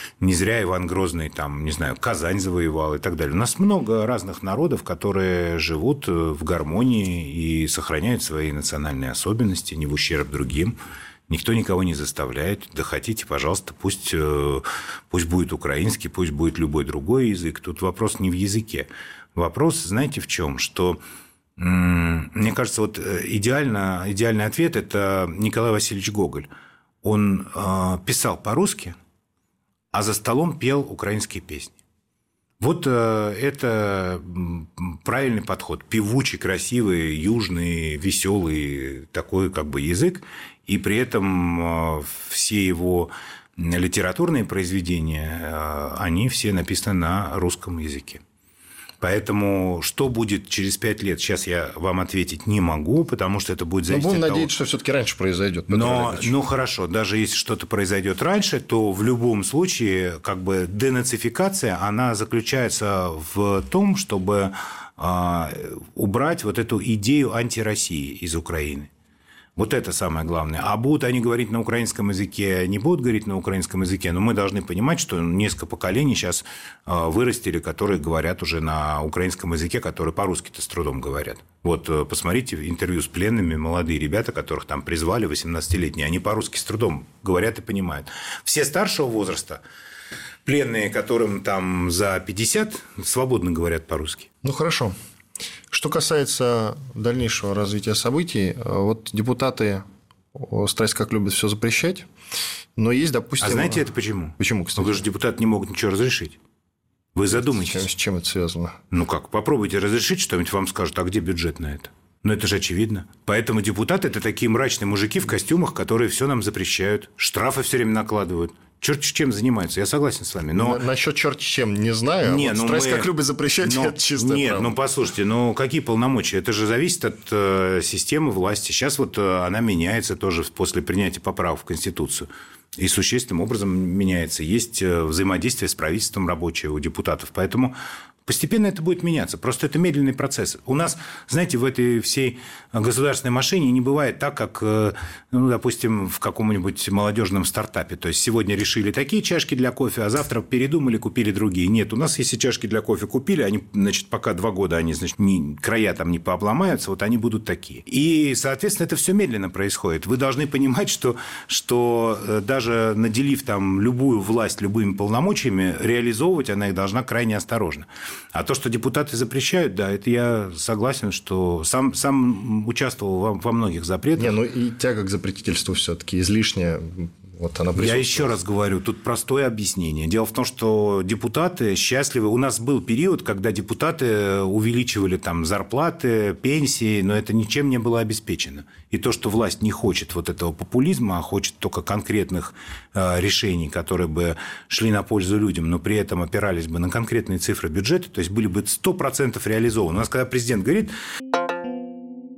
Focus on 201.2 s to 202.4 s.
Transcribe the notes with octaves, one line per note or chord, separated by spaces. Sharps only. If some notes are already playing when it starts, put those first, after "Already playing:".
Already playing: C4
F3
F3
B3